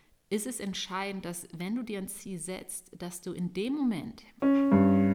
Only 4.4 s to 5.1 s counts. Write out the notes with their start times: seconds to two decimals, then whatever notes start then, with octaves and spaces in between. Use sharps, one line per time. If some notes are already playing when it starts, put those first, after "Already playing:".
4.42 C#4
4.72 G2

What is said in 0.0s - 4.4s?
ist es entscheidend, dass wenn du dir ein Ziel setzt, dass du in dem Moment,